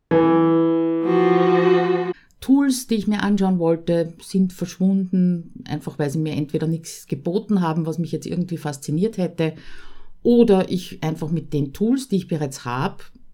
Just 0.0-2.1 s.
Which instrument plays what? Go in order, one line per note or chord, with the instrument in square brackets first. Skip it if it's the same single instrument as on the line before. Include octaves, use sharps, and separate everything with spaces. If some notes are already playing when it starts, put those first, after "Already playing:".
[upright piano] E3
[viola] F3 F#4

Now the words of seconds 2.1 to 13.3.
Tools, die ich mir anschauen wollte, sind verschwunden, einfach weil sie mir entweder nichts geboten haben, was mich jetzt irgendwie fasziniert hätte, oder ich einfach mit den Tools, die ich bereits habe,